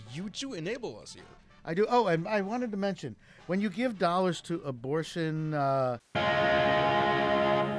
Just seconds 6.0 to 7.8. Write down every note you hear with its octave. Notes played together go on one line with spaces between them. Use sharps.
G#3 F4